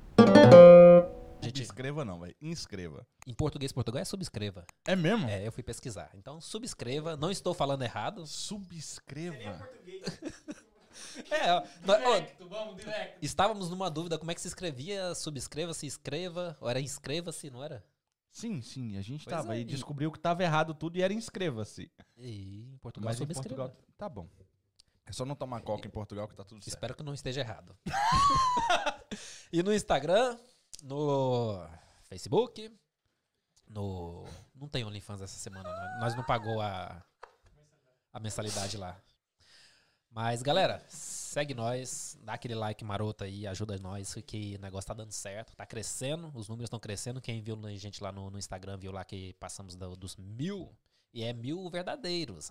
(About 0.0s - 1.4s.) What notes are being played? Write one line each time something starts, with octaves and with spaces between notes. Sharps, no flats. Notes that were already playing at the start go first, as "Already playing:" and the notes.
A#3
G3
D4
B2
F3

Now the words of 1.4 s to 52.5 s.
gente... Subscreva não, velho. Inscreva. Em português, Portugal é subscreva. É mesmo? É, eu fui pesquisar. Então, subscreva. Não estou falando errado. Subscreva. É, ó, nós- ó, estávamos numa dúvida como é que se escrevia subscreva-se, escreva, ou era inscreva-se, não era? Sim, sim, a gente Pois tava é, aí, e- descobriu que tava errado tudo e era inscreva-se. E em Portugal Mas em subscreva. Portugal, tá bom. É só não tomar coca em Portugal que tá tudo certo. Espero que não esteja errado. e no Instagram, no Facebook, no. Não tem OnlyFans essa semana, né? nós não pagou a, a mensalidade lá. Mas, galera, segue nós, dá aquele like maroto aí, ajuda nós, que o negócio tá dando certo, tá crescendo, os números estão crescendo. Quem viu a gente lá no, no Instagram viu lá que passamos do- dos mil, e é mil verdadeiros,